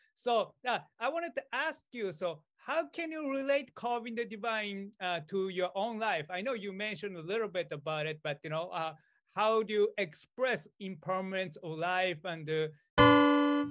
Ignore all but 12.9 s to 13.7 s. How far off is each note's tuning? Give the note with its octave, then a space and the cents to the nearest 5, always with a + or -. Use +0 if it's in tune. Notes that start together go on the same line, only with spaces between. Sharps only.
D4 -25 B4 +0 C6 -30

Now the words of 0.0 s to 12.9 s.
So uh, I wanted to ask you, so how can you relate carving the divine uh, to your own life? I know you mentioned a little bit about it, but you know, uh, how do you express impermanence of life and the